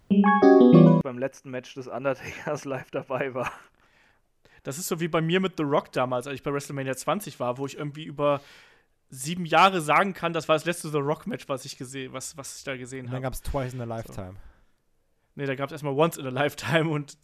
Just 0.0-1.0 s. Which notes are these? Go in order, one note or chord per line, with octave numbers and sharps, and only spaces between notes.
G3 G#3
G#5 C#6 G#6
C#4 F#4 G4 D#5
B3
E3 G3 B3 F4 C#5 D5
B4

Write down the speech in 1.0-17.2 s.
beim letzten Match des Undertakers live dabei war. Das ist so wie bei mir mit The Rock damals, als ich bei WrestleMania 20 war, wo ich irgendwie über sieben Jahre sagen kann, das war das letzte The Rock-Match, was ich gesehen, was, was ich da gesehen habe. Dann gab es Twice in a Lifetime. So. Nee, da gab es erstmal Once in a Lifetime und.